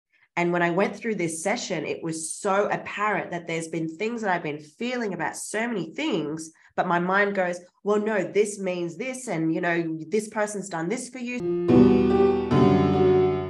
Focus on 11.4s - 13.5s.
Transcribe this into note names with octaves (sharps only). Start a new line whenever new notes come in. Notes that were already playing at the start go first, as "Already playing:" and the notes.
Already playing: F3
E2 B2 G3 B3
G4
F#2 D3 G3
F#4